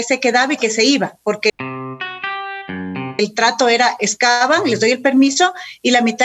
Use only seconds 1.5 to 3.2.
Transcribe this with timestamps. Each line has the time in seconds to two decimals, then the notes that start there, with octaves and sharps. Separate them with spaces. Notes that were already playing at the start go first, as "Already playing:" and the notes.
1.60 C3
2.01 F#4
2.24 G4
2.69 F#2
2.96 C3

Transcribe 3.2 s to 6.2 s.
el trato era excavan, les doy el permiso y la mitad